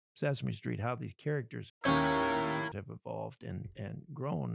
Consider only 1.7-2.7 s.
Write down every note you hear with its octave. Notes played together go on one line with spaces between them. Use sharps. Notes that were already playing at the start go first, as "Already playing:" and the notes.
D#2 C#4 E4 A#4 C#5 G6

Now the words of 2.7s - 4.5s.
have evolved and and grown,